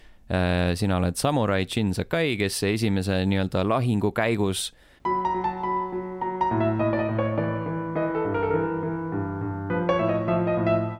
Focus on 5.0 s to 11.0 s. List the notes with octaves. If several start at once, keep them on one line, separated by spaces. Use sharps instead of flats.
F#3 B5
A#5
F#3
A5
F#3 B5
F#3
F#3 A#5
A#5
A2
E5
A2 D#5
D5
D#5
A2
C#5
E3 D5
E3
E3 D#5
A4
G2
A#4
A4
E3 A#4
E3
G2
G2
F3 B4
C#5
A2 E5
D#5
F3 E5
D#5
A2
E5